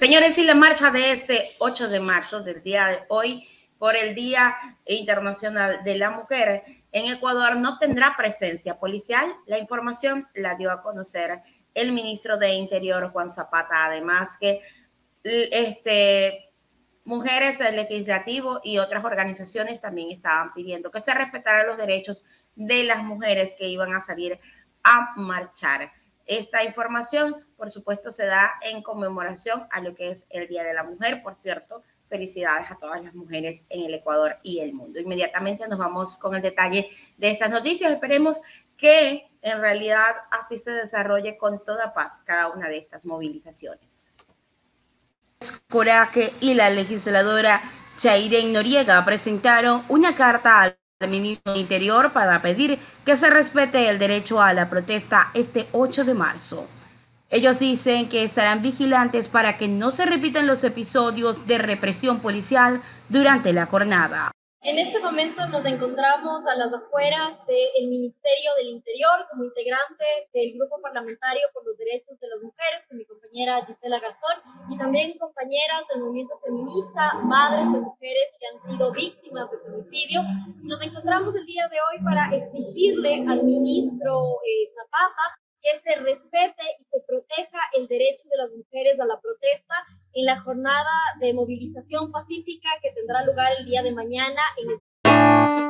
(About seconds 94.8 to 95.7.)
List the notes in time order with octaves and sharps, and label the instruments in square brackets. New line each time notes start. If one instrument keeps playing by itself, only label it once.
[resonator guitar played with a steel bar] A2 G#5 [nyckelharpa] D4